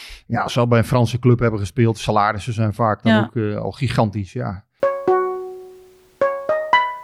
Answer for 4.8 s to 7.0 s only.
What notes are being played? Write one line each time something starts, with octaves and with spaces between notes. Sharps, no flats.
C#5
F#4
C#5
D#5
B5